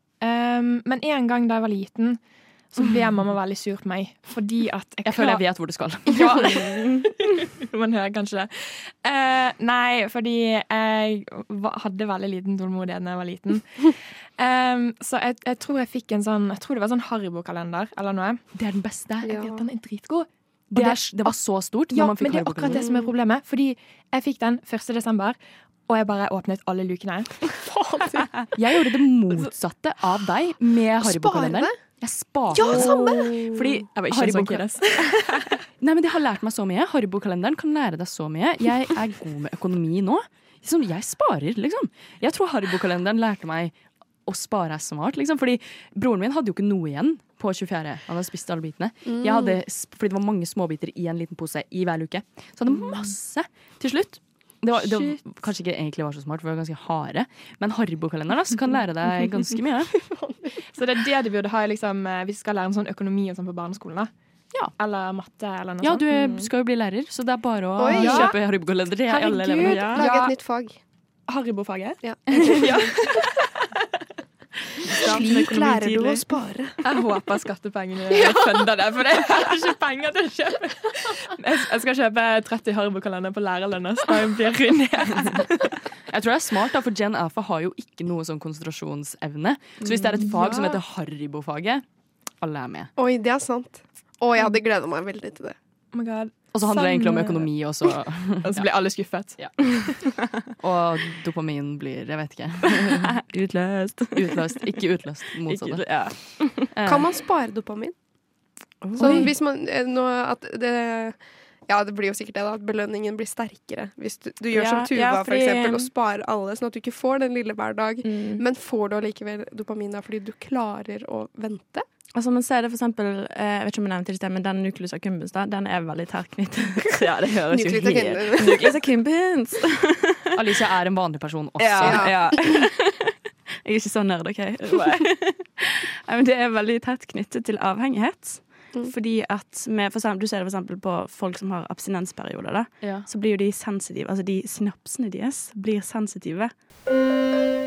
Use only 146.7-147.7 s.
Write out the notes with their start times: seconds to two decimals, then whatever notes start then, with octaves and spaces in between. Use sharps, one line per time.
146.87 C4 C5
147.10 D5
147.33 D5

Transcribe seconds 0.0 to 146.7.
Um, men en gang da jeg var liten, så ble mamma veldig sur på meg. Fordi at jeg, Jeg føler jeg vet hvor du skal. Ja. Man hører kanskje det. Uh, nei, fordi jeg hadde veldig liten tålmodighet da jeg var liten. Um, så jeg, jeg tror jeg fikk en sånn Jeg tror det var sånn Haribo-kalender eller noe. Det er den beste. Jeg vet, den er dritgod. Det, Og er, det var så stort Ja, men det er akkurat det som er problemet. Fordi jeg fikk den 1. desember, og jeg bare åpnet alle lukene. Jeg gjorde det motsatte av deg med Haribo-kalenderen. Jeg sparer Ja, samme! Fordi Jeg var ikke Haribo- sånn. Nei, men Det har lært meg så mye. Haribo-kalenderen kan lære deg så mye. Jeg er god med økonomi nå. Liksom, jeg sparer, liksom. Jeg tror Haribo-kalenderen lærte meg å spare er smart. Liksom. Fordi broren min hadde jo ikke noe igjen på 24. Han hadde spist alle bitene. Jeg hadde, fordi det var mange småbiter i en liten pose i hver uke. Så jeg hadde masse til slutt. Det var, det var, kanskje ikke egentlig var så smart, for det var ganske harde. Men Haribo-kalenderen kan lære deg ganske mye. Så det er det de burde ha liksom, eh, hvis vi skal lære en sånn økonomi og sånn på barneskolen. da. Ja. Eller matte eller noe Ja, sånt. du er- skal jo bli lærer, så det er bare å Oi. Ja. kjøpe Haribo-kalender Herregud. Lage et nytt fag. Haribo-faget. Ja. ja. Slik lærer du å spare. Jeg håper skattepengene funder det, for det er ikke penger til å kjøpe. Jeg jeg skal kjøpe 30 Haribo-kalender på lærerlønna, så jeg blir ruinert. Jeg tror det er smart, da, for Gen Alfa har jo ikke noe sånn konsentrasjonsevne. Så hvis det er et fag som heter Haribo-faget, alle er med. Oi, det er sant. Å, jeg hadde gleda meg veldig til det. Oh my god. Og så handler det egentlig om økonomi, og så Og så blir alle skuffet. Og dopamin blir, jeg vet ikke Utløst. Utløst. Ikke utløst. Motsatt. Ikke, ja. Eh, Kan man spare dopamin? Sånn hvis man eh, nå at det ja, det blir jo sikkert det, da. At belønningen blir sterkere. Hvis du, du gjør Ja, som Tuva, ja, for fordi- eksempel, og sparer alle, sånn at du ikke får den lille hver dag. Mm. Men får du allikevel dopamin da fordi du klarer å vente? Altså, man ser det for eksempel, eh, jeg vet ikke om jeg nevnte det men den nucleus accumbens, da, den er veldig tærknyttet. ja, det høres jo helt. Nucleus accumbens! Alicia er en vanlig person også. Ja, ja. Jeg er ikke så nerd, OK? Men det er veldig tett knyttet til avhengighet. Mm. Fordi at med, for eksempel, Du ser det for eksempel på folk som har abstinensperioder. da, Ja. Så blir jo de sensitive, altså de synapsene deres blir sensitive